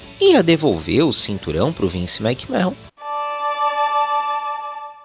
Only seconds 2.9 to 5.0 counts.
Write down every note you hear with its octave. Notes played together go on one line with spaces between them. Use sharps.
D5 A5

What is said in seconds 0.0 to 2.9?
ia devolver o cinturão para o Vince McMahon